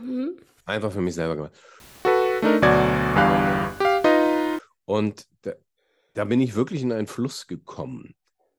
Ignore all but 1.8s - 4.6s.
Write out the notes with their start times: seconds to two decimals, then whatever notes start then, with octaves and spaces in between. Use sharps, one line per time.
2.05 F#4 A4 B4
2.42 A3 D4 D#4 A#4
2.62 D2 B2 F#3 F#4 D5 G#6
3.15 G1 E2 G2 G4 F5 F#6
3.80 G4 F5
4.04 D#4 F4 B4 D#5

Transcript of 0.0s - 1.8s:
Mhm. Einfach für mich selber gemacht.